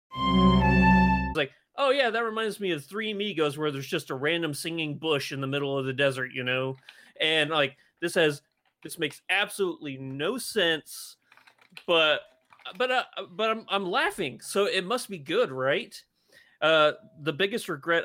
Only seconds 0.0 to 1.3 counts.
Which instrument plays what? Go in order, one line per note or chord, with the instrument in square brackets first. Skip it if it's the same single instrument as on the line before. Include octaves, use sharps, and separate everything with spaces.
[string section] C2 C3 F#3 C6
A5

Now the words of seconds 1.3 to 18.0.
like, "Oh yeah, that reminds me of Three Amigos," where there's just a random singing bush in the middle of the desert, you know. And like this has, this makes absolutely no sense, but but uh, but I'm I'm laughing, so it must be good, right? Uh, the biggest regret